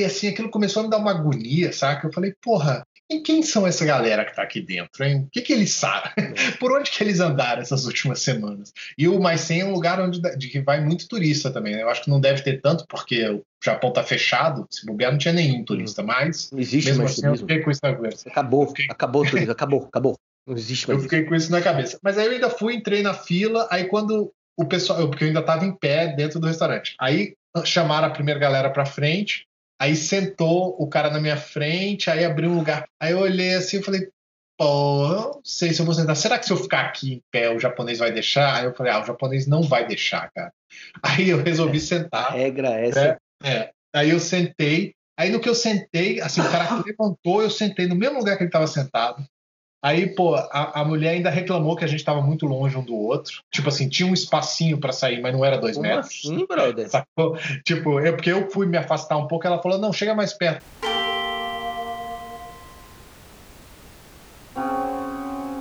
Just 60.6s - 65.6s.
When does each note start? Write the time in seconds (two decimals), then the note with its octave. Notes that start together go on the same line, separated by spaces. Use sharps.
60.83 A#3 G4 A4 A#4 C6 B6 G7
64.56 C#3 F#3 C4